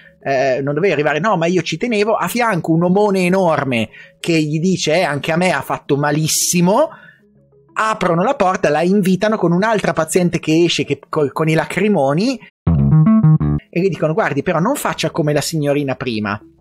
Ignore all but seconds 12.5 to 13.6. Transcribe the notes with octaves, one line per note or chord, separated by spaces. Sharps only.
E2
C#2
D#3
A3
D#3
D2